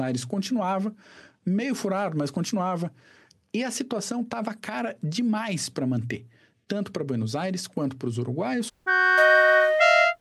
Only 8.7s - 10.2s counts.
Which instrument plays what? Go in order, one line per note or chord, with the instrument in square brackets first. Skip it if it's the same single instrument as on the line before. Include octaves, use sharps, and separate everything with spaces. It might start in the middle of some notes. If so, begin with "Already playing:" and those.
[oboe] F#4 [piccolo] G6
[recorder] D#5
[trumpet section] E5 F5 [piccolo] C7